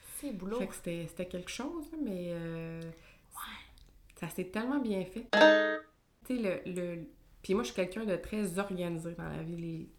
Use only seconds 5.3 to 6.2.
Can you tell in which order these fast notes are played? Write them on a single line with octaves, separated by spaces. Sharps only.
G#3 A4 D#4